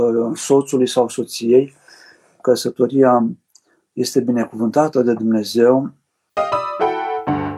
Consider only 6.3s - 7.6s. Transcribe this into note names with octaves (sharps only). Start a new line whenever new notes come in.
D#5 F5 G5 D#6
D5 B5 D#6 E6
E4 F#4 A4 F#5 G5 B5
D2 G2 F#5